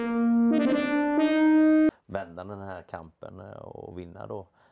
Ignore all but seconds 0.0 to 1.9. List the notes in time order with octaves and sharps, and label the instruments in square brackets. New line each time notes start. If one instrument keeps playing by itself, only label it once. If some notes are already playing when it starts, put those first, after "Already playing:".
Already playing: [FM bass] A#3
D#4
D4
C4
D4
D#4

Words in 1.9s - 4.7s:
vända den här kampen eh, och vinna då.